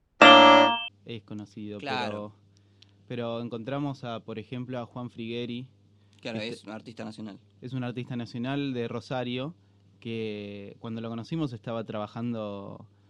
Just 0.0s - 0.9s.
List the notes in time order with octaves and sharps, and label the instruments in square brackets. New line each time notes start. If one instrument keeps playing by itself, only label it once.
[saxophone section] A2 D4 [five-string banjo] A#3 [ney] C#5 [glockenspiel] E7 G7